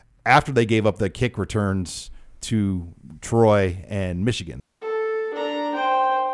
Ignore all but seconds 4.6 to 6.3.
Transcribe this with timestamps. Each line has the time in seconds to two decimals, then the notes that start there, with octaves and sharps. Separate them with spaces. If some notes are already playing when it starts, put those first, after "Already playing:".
4.82 A4
5.34 D4 A#5
5.75 C5 G5